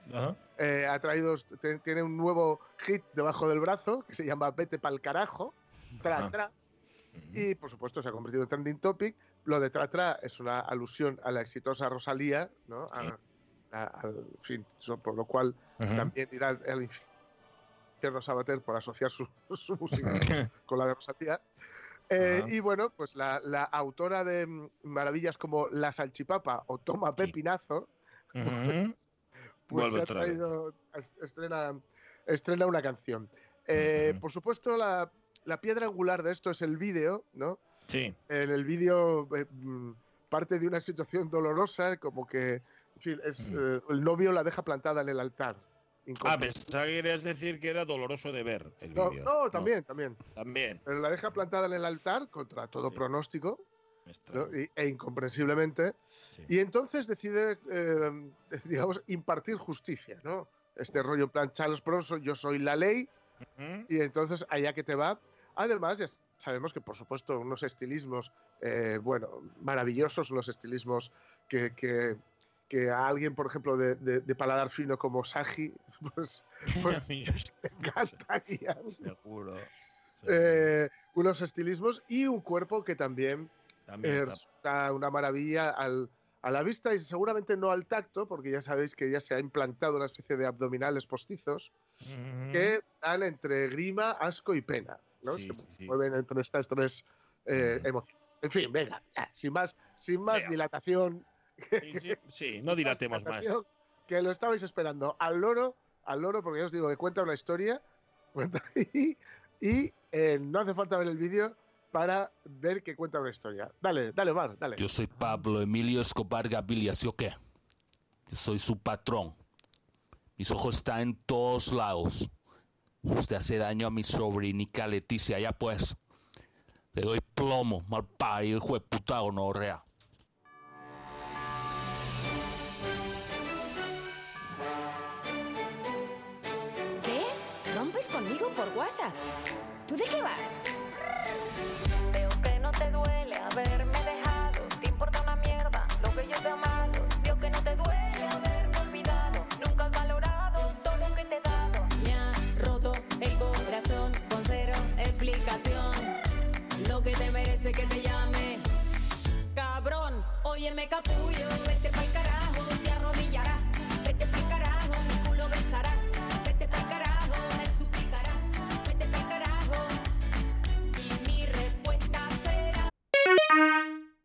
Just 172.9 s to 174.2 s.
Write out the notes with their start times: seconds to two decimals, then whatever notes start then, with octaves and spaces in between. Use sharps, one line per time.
173.14 C#5
173.26 F#4
173.38 D#5
173.50 D#4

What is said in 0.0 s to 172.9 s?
Eh, ha traído, tiene un nuevo hit debajo del brazo que se llama Vete pa'l carajo, tra, tra, y por supuesto se ha convertido en trending topic. Lo de tra, tra es una alusión a la exitosa Rosalía, ¿no? A- al fin, por lo cual también irá al al infierno Sabater por asociar su, su música con la de Rosalía. Eh, y bueno, pues la, la autora de maravillas como La Salchipapa o Toma Sí. Pepinazo, Ujú. pues Vuelve se ha traído, est- estrena, estrena una canción. Eh. Por supuesto, la, la piedra angular de esto es el vídeo, ¿no? Sí. En el vídeo eh, mm, parte de una situación dolorosa, como que fin, es, Mm. eh, el novio la deja plantada en el altar. Ah, pensaba que querías decir que era doloroso de ver el no, vídeo. no, también, también. También. Pero la deja plantada en el altar contra todo Sí. pronóstico ¿no? e incomprensiblemente. sí. Y entonces decide, eh, digamos, impartir justicia, ¿no? este rollo en plan Charles Bronson, yo soy la ley, y entonces allá que te va. Además, ya sabemos que, por supuesto, unos estilismos, eh, bueno, maravillosos, unos estilismos que, que, que a alguien, por ejemplo, de, de- de paladar fino como Saji, pues, pues me encantarían. Seguro. Eh, unos estilismos y un cuerpo que también También eh, resulta una maravilla al- a la vista y seguramente no al tacto, porque ya sabéis que ya se ha implantado una especie de abdominales postizos Ujú. que dan entre grima, asco y pena. ¿no? Sí, se sí, sí. mueven entre estas tres eh, emociones. En fin, venga, sin más, sin más dilatación. Sí, sí, sí, no dilatemos más. Que lo estabais esperando al loro, al loro, porque ya os digo que cuenta una historia. cuenta- y y, eh, no hace falta ver el vídeo para ver que cuenta una historia. Dale, dale, Omar, dale. Yo soy Pablo Emilio Escobar Gaviria, ¿sí o qué? Yo soy su patrón. Mis ojos están en todos lados. Usted hace daño a mi sobrinica Leticia, ya pues. Le doy plomo, mal parido, hijo de puta gonorrea. Conmigo por WhatsApp? ¿Tú de qué vas? Veo que no te duele haberme dejado. Te importa una mierda lo que yo te he amado. Veo que no te duele haberme olvidado. Nunca has valorado todo lo que te he dado. Me ha roto el corazón con cero explicación. Lo que te merece que te llame. Cabrón, óyeme capullo, vete pa'l carajo,